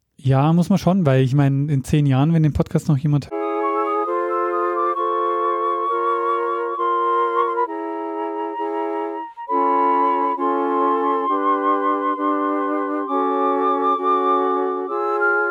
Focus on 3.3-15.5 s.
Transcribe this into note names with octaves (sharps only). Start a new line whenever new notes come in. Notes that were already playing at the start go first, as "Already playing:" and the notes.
Already playing: E4 G#4 C#5
D#6
C#6
E6
D#6
F4 A4 C5
E6
D#6
D6
F4 A4 C5 C#6
F4 A#4 C#5
F4 A#4 C#5 C6
C#6
C6
B5
E4 G#4 C#5 A#5
E4 G#4 C#5
A#5
C#4 F4 A4 C#5 B5
C#4 F4 A4 C#5 C6
D4 G4 B4
D4 G4 B4
C#4 F#4 A4 C#5 D6
C#4 F#4 A4 C#5
F4 G#4 C#5 E6
F6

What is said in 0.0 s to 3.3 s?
Ja, muss man schon, weil ich meine, in zehn Jahren, wenn den Podcast noch jemand